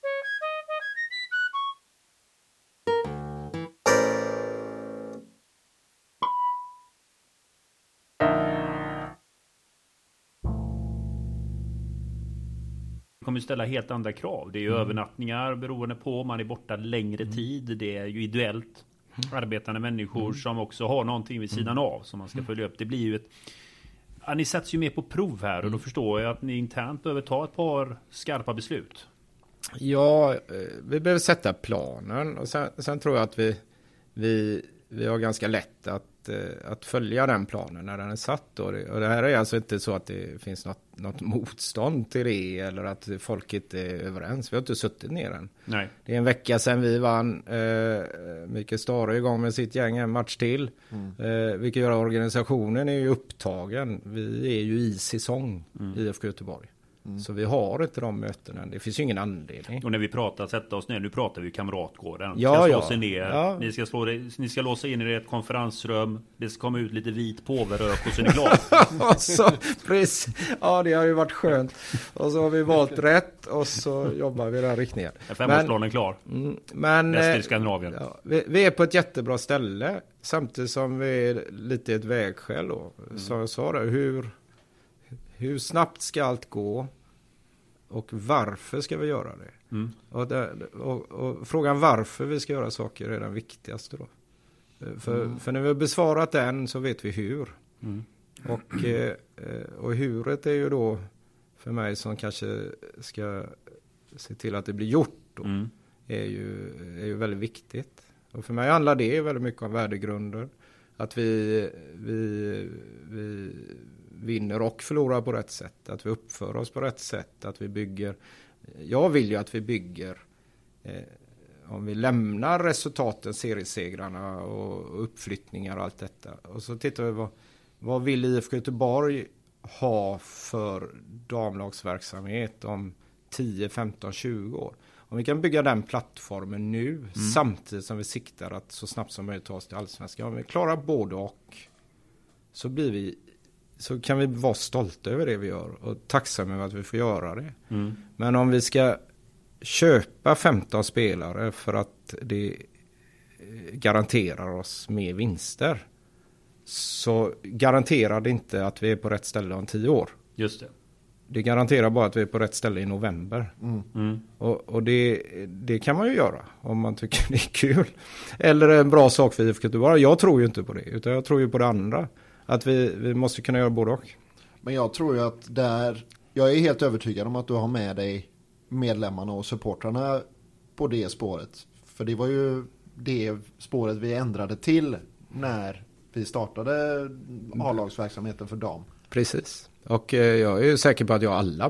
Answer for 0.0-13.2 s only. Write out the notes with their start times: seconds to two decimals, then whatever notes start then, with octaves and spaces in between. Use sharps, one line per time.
0.03 C#5
0.23 G#6
0.41 D#5
0.68 D#5
0.80 G#6
0.95 A#6
1.10 B6
1.31 F#6
1.53 C#6
2.87 A#4
3.04 D2
3.54 E3
3.86 A1 A#4 C5 D5 B5
6.22 B5
8.20 A#1 D3 D#4 A#4 E5
10.44 C2 A#2 E3 A3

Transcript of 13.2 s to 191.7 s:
kommer ställa helt andra krav. Det är ju övernattningar beroende på. Man är borta längre tid. Det är ju ideellt arbetande människor som också har någonting vid sidan av som man ska följa upp. Det blir ju ett Ja, ni sätts ju mer på prov här och då förstår jag att ni internt behöver ta ett par skarpa beslut. Ja, eh, vi behöver sätta planen och sen, sen tror jag att vi, vi, vi har ganska lätt att, eh, att följa den planen när den är satt. Och det, och det här är alltså inte så att det finns något, något motstånd till det eller att folk inte är överens. Vi har inte suttit ner än. Nej. Det är en vecka sedan vi vann. Eh, Mikael Stare är igång med sitt gäng en match till. Eh, vilket gör att organisationen är ju upptagen. Vi är ju i säsong, IFK Göteborg. Mm. Så vi har inte de mötena. Det finns ju ingen anledning. Och när vi pratar sätta oss ner, nu pratar vi kamratgården. Ja, ska slå ja. sig ner. Ja. Ni, ska slå, ni ska låsa in er i ett konferensrum. Det ska komma ut lite vit påverök och så är ni så, precis. Ja, det har ju varit skönt. Och så har vi valt rätt och så jobbar vi i den riktningen. Är femårsplanen klar? Mm, men eh, Skandinavien. ja, vi, vi är på ett jättebra ställe. Samtidigt som vi är lite i ett vägskäl då. Som jag sa hur, hur snabbt ska allt gå? Och varför ska vi göra det? Mm. Och, det, och, och frågan varför vi ska göra saker är den viktigaste då. För, för när vi har besvarat den så vet vi hur. Mm. Och, eh, och huret är ju då för mig som kanske ska se till att det blir gjort. Då, Mm. är, ju, är ju väldigt viktigt. Och för mig handlar det väldigt mycket om värdegrunder. Att vi, vi, vi vinner och förlorar på rätt sätt. Att vi uppför oss på rätt sätt. Att vi bygger. Jag vill ju att vi bygger. Eh, om vi lämnar resultaten, seriesegrarna och uppflyttningar och allt detta. Och så tittar vi vad, vad vill IFK Göteborg ha för damlagsverksamhet om 10, 15, 20 år. Om vi kan bygga den plattformen nu samtidigt som vi siktar att så snabbt som möjligt ta oss till allsvenskan. Om vi klarar både och så blir vi så kan vi vara stolta över det vi gör och tacksamma över att vi får göra det. Mm. Men om vi ska köpa 15 spelare för att det eh, garanterar oss mer vinster så garanterar det inte att vi är på rätt ställe om 10 år. Just det. Det garanterar bara att vi är på rätt ställe i november. Mm. Och, och det, det kan man ju göra om man tycker det är kul. Eller en bra sak för IFK Göteborg. Jag tror ju inte på det, utan jag tror ju på det andra. Att vi, vi måste kunna göra både och. Men jag tror ju att där, jag är helt övertygad om att du har med dig medlemmarna och supportrarna på det spåret. För det var ju det spåret vi ändrade till när vi startade A-lagsverksamheten för dam. Precis. Och eh, jag är ju säker på att jag har alla